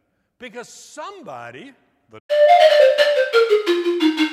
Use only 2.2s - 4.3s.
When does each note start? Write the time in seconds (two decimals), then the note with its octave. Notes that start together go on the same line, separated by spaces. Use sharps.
2.30 D5
2.48 F5
2.59 D#5
2.69 D5
2.81 C5
2.98 D5
3.16 C5
3.33 A#4
3.49 G#4
3.67 F4
3.84 F4
4.00 D#4
4.17 D#4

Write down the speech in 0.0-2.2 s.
Because somebody, the